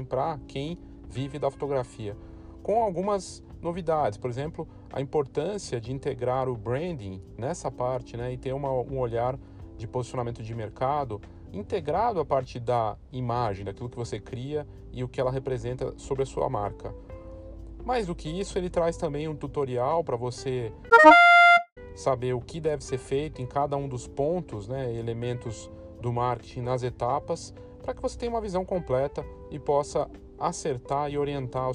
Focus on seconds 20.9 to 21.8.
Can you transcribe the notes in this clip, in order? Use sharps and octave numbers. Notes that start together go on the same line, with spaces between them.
A#4
D#5
D#4
F5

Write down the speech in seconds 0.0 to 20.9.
para quem vive da fotografia, com algumas novidades. Por exemplo, a importância de integrar o branding nessa parte né, e ter uma, um olhar de posicionamento de mercado integrado a parte da imagem, daquilo que você cria e o que ela representa sobre a sua marca. Mais do que isso, ele traz também um tutorial para você